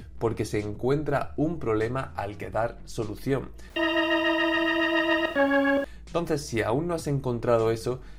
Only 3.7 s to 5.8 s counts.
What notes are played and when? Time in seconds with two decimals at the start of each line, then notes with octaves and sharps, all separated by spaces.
3.76 E4 D#5 A#5
5.35 C#4 C#5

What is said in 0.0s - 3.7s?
porque se encuentra un problema al que dar solución.